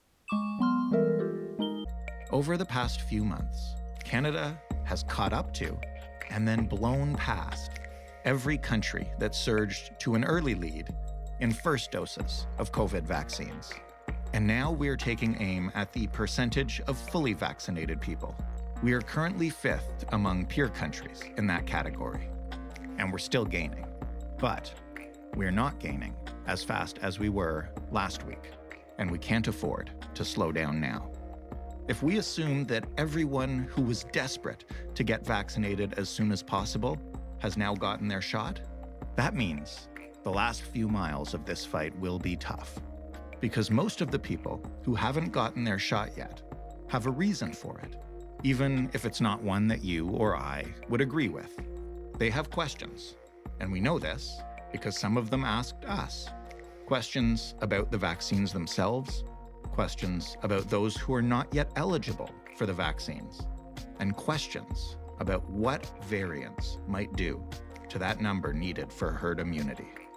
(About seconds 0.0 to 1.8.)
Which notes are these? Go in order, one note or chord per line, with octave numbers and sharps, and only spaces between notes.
G#3 C#6 D6 E7
F#3 B3 C6 F6
E3 G3 G#3 A4 A#4 E5
F4 G4 A4
G#3 D#4 A#4 G7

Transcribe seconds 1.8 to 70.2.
Over the past few months, Canada has caught up to and then blown past every country that surged to an early lead in first doses of COVID vaccines. And now we're taking aim at the percentage of fully vaccinated people. We are currently fifth among peer countries in that category, and we're still gaining. But we're not gaining as fast as we were last week, and we can't afford to slow down now. If we assume that everyone who was desperate to get vaccinated as soon as possible has now gotten their shot, that means the last few miles of this fight will be tough. Because most of the people who haven't gotten their shot yet have a reason for it, even if it's not one that you or I would agree with. They have questions, and we know this because some of them asked us. Questions about the vaccines themselves, questions about those who are not yet eligible for the vaccines, and questions about what variants might do to that number needed for herd immunity.